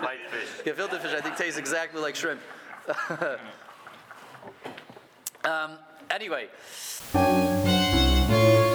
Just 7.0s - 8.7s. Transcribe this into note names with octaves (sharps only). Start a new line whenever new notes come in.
F#2 D4 C#5 G5 G#5
F#2 C5 F#5
C2 C#4 E4
A2 F4 C#5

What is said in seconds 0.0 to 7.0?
White fish. Gefilte fish, I think, tastes exactly like shrimp. um, anyway,